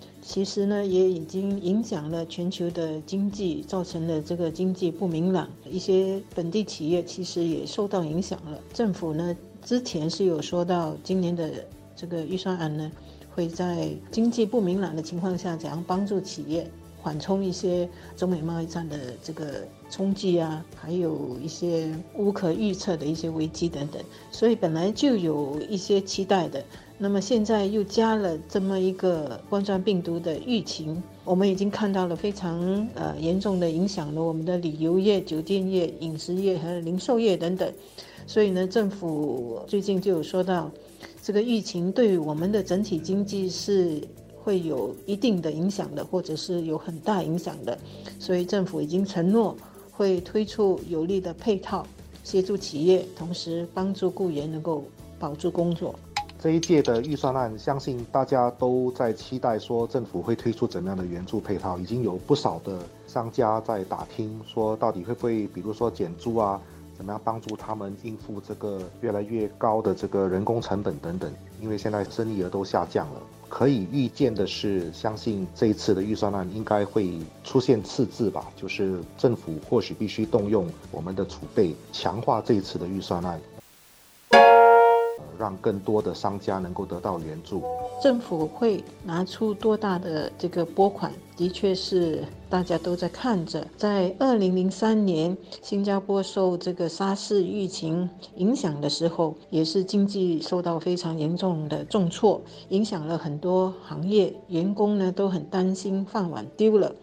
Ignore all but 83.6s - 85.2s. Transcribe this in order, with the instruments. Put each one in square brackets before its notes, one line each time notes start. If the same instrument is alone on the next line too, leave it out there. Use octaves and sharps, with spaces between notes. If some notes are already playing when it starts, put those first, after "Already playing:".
[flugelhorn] A#4 [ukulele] C#5 F5 G#5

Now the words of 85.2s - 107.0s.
让更多的商家能够得到援助，政府会拿出多大的这个拨款，的确是大家都在看着。在二零零三年新加坡受这个沙士疫情影响的时候，也是经济受到非常严重的重挫，影响了很多行业，员工呢都很担心饭碗丢了。